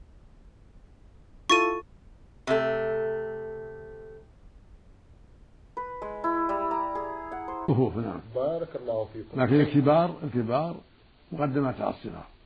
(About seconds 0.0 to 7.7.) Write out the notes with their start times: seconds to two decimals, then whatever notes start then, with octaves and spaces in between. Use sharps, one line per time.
1.50 E4 F4 A4 C#6 A6 D#7
2.47 C3 A3
5.77 B4
6.02 G#3
6.24 E4
6.49 G3
6.71 A#5
6.95 G#4
7.32 F#5
7.48 C5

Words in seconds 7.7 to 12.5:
صفوف نعم. بارك الله فيكم. لكن الكبار الكبار مقدمات على الصغار